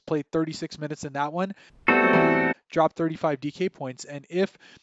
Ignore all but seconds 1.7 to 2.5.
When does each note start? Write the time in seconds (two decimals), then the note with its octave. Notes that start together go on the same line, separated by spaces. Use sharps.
1.88 G3 A3 B3 C4 F#4 A4
2.03 F#3
2.13 E3 G3